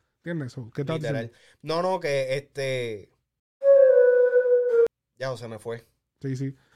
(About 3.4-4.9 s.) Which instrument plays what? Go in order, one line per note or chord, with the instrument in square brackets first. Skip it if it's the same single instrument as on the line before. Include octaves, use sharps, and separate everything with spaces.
[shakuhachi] C#5
C5
B4
A#4